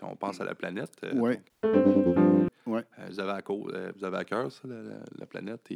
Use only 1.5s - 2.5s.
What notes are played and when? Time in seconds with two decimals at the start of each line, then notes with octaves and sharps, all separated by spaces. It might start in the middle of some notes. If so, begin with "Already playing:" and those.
1.63 A3
1.73 G2 C4
1.84 G2
1.95 G2
2.05 F2
2.16 G2 F3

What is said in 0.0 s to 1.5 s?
on pense à la planète, Oui,